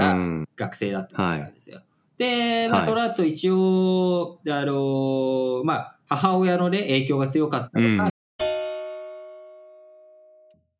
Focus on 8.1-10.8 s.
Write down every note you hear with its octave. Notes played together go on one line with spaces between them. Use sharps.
D#4 F#4 D#5 F5 A5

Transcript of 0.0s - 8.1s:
なん学生だったんですよ。で、まあ、はい。その後一応、あの、まあ、母親のね、影響が強かったのか、うん。